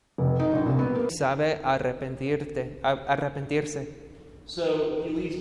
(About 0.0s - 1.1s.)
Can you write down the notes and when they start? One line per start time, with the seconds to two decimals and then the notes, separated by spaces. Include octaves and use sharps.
0.18 F1
0.39 D#4
0.53 A#1
0.66 C2
0.79 B3
0.95 A#3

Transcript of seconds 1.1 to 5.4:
sabe arrepentirte, arrepentirse. So he leads